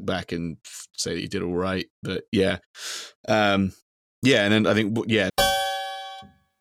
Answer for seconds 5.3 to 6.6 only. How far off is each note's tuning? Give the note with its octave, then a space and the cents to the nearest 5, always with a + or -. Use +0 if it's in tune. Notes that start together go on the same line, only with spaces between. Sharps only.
C#5 +20 G5 -25 C#6 +30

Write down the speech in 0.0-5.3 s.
back and say that he did all right. But yeah, um, yeah, and then I think yeah,